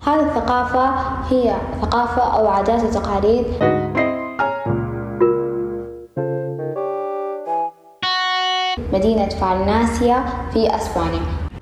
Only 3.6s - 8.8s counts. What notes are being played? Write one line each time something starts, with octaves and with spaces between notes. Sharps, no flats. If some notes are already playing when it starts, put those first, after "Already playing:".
D2 G#2 F#4 G#4 B4 D#5
C4 E4 D#5 C6 C7
C#5 G#5 A#5 F6
C#2 A#2
F4 A#4
C#3 F4 A4 C5
D#3
D4 G4 C#5
E3 G#5
F#4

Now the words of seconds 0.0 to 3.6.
هذه الثقافة هي ثقافة أو عادات وتقاليد